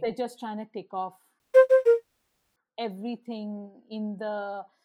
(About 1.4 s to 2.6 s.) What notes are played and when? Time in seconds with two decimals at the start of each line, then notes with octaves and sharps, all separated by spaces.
1.55 C5
1.70 C5
1.86 A#4